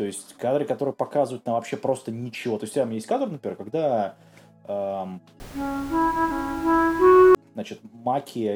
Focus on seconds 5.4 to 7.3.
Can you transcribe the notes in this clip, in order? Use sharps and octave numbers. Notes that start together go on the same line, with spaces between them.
C#4
E4
E4
E4
C#4
E4
F#4